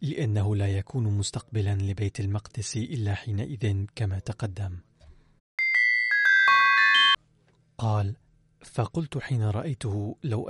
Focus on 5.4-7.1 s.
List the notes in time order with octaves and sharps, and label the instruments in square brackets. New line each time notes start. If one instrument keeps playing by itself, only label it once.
[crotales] C7
B6
G#6
G6
C#6
G6
A6
G7